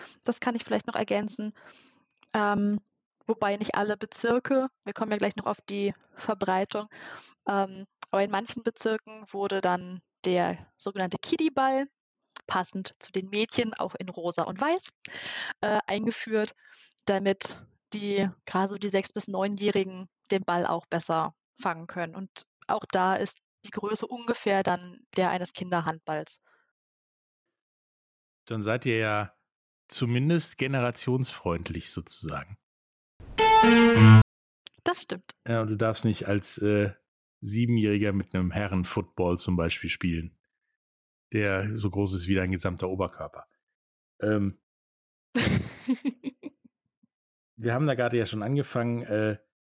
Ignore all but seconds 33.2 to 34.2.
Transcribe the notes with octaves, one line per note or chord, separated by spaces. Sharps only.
A4
A#3
A2